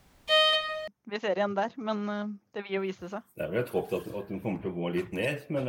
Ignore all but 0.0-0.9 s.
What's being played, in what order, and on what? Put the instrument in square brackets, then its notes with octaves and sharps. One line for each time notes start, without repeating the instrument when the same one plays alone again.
[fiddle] D#5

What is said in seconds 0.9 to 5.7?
vi, ser igjen der, men eh, det vil jo vise seg. Det er vel et håp at, at den kommer til å gå litt ned, men